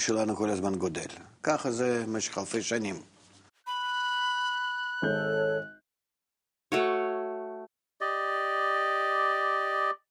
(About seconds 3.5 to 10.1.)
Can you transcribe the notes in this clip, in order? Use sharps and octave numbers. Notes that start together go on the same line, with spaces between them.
B5 F#6
G#1 G#3 A4 C#5 G6
A3 F#4 C#5
G4 D5 D#5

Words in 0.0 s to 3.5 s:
שלנו כל הזמן גודל. ככה זה במשך אלפי שנים.